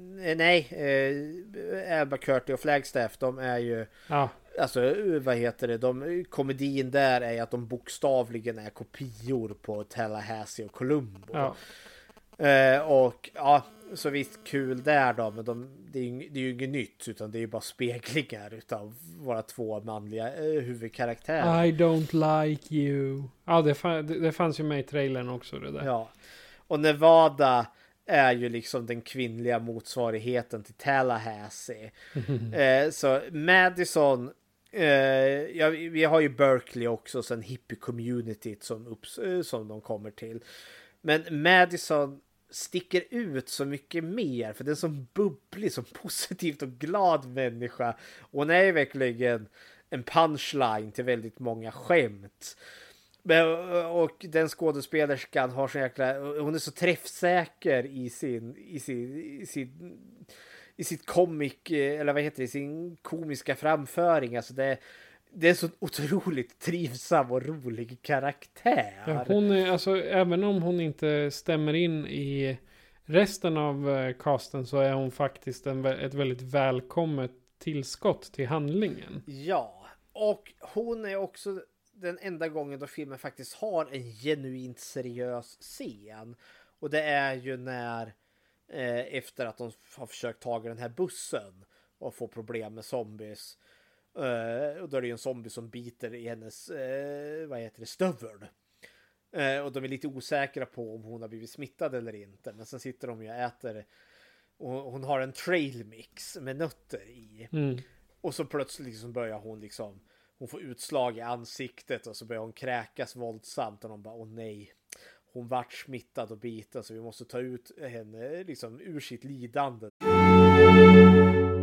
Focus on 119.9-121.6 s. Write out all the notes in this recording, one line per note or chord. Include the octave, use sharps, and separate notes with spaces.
F#2 A4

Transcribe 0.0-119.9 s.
nej, uh, Albuquerque och Flagstaff, de är ju ja. Alltså vad heter det? De, komedin där är att de bokstavligen är kopior på Tallahassee och Columbo. Ja. Eh, och ja, så visst kul där då. Men de, det, är ju, det är ju inget nytt utan det är ju bara speglingar utav våra två manliga eh, huvudkaraktärer. I don't like you. Ja, det, fann, det, det fanns ju med i trailern också det där. Ja. Och Nevada är ju liksom den kvinnliga motsvarigheten till Tallahassee. eh, så Madison Eh, ja, vi har ju Berkeley också, sen hippie-communityt som, eh, som de kommer till. Men Madison sticker ut så mycket mer för den är så bubblig, så positivt och glad människa. Och hon är verkligen en punchline till väldigt många skämt. Och den skådespelerskan har så jäkla, hon är så träffsäker i sin, i sin, i sin i sitt komik, eller vad heter det, i sin komiska framföring. Alltså det, det är så otroligt trivsam och rolig karaktär. Ja, hon är, alltså, även om hon inte stämmer in i resten av casten så är hon faktiskt en, ett väldigt välkommet tillskott till handlingen. Ja, och hon är också den enda gången då filmen faktiskt har en genuint seriös scen. Och det är ju när eh, efter att de har försökt ta den här bussen och få problem med zombies. Eh, och då är det ju en zombie som biter i hennes, eh, vad heter det, stövel. Eh, och de är lite osäkra på om hon har blivit smittad eller inte. Men sen sitter de ju och äter. Och hon har en trail mix med nötter i. Mm. Och så plötsligt liksom börjar hon liksom hon får utslag i ansiktet och så börjar hon kräkas våldsamt och de bara åh nej. Hon vart smittad och biten så vi måste ta ut henne liksom ur sitt lidande